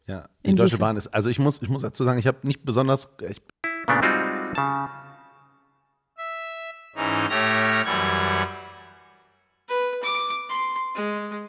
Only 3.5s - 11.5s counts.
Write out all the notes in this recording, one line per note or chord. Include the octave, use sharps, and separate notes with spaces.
E4
A#2 C#3 A3 B3 C4 D4
G3 G#3 C4 D#4 F4 F#4
C#3 A5
E5
G#2 E3 C#4 D#4
A2 A3 G4 C#5 F6 A#6
F#2 E3 G3 F#5 G#6
B4
D6
C6
G#3